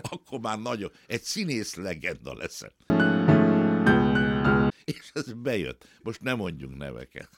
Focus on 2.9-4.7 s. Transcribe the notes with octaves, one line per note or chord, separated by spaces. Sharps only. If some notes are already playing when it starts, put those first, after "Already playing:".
Already playing: G#2 F3 A3 C#4
F#6
G#2 F3 A3 C#4
C#2 B2 G#3 G6
F#6
C#2 B2 G#3 F6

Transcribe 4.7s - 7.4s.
És ez bejött. Most nem mondjunk neveket.